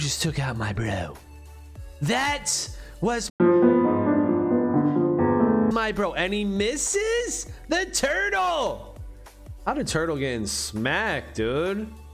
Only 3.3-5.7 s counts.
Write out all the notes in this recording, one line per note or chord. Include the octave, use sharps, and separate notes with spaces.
F3
B3
G#2
D4
F3
B3
D3
F3
E2
A3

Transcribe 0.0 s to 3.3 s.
just took out my bro. That was